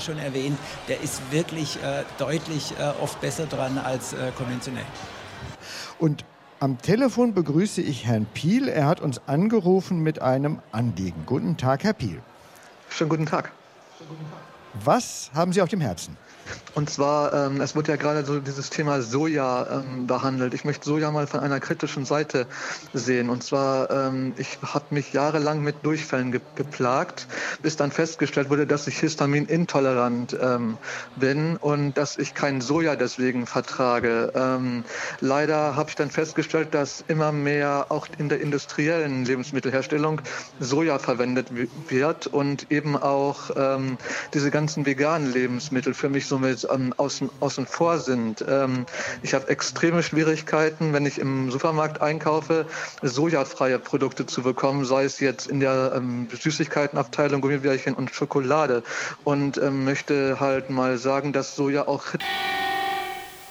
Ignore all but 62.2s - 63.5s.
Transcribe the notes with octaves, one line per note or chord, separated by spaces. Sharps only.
F#4 G4